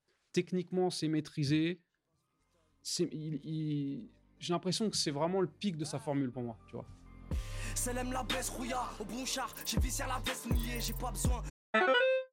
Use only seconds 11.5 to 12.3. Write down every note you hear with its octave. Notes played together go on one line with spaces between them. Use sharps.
A3
F#4
C4
B4
C5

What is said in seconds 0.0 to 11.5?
techniquement, c'est maîtrisé. C'est- il- il- J'ai l'impression que c'est vraiment le pic de sa formule pour moi, tu vois. Aime la baisse, rouillard, au bon char, j'ai visé la veste mouillée, j'ai pas besoin